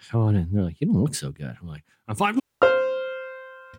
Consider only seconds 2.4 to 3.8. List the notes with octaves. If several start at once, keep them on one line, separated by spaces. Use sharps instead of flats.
C5 F6